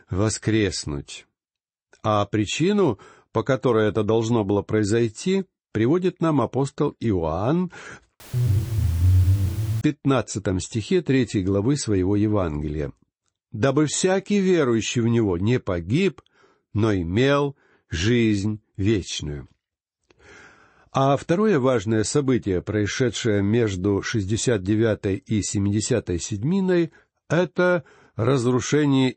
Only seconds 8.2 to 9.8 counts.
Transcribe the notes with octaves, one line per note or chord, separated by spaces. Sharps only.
B2
G2
A2
E2
F#2
G2
A2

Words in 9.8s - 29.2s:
пятнадцатом стихе третьей главы своего Евангелия. «Дабы всякий верующий в Него не погиб, но имел жизнь вечную. А второе важное событие, происшедшее между 69-й и 70-й седьминой, это разрушение